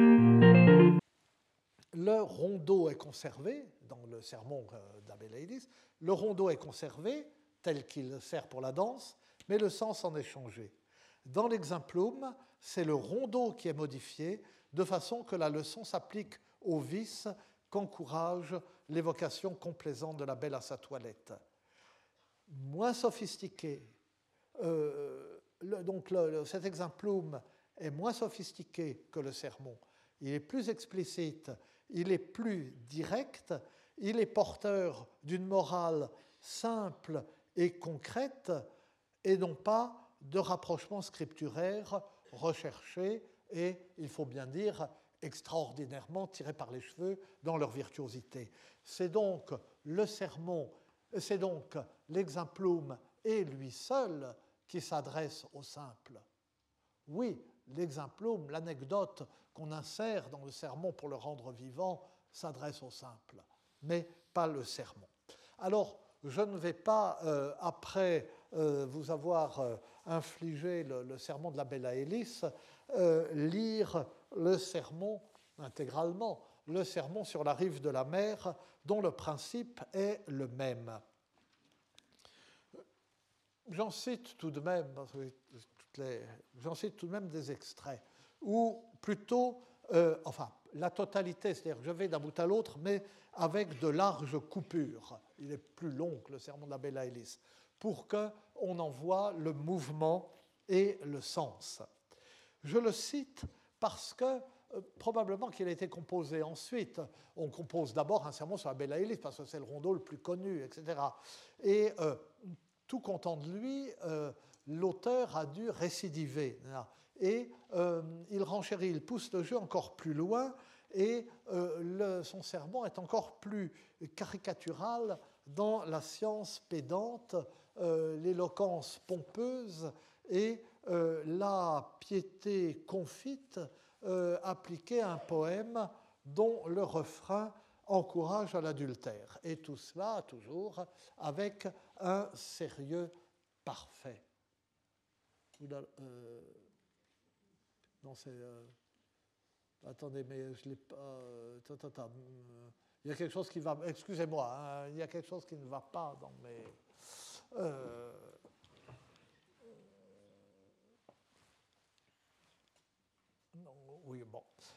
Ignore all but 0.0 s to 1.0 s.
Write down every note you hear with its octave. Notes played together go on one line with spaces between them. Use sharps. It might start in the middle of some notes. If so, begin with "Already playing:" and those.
Already playing: A#3 G4
A#2
F3 A#4
C5
D3 A#4
F4